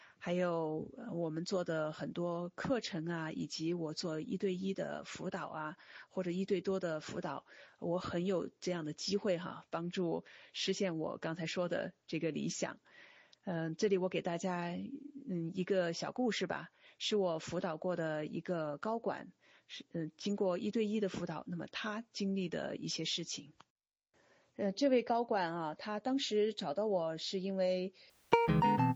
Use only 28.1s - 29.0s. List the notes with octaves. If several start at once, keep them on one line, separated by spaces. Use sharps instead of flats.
A#4
C#2 D#3 E3 G#3
D3 G#3 B3 A#5
B2 E3 C4 A5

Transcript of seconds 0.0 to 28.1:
还有我们做的很多课程啊，以及我做一对一的辅导啊，或者一对多的辅导，我很有这样的机会哈，帮助实现我刚才说的这个理想。嗯，这里我给大家嗯一个小故事吧，是我辅导过的一个高管，是嗯经过一对一的辅导，那么他经历的一些事情。呃，这位高管啊，他当时找到我是因为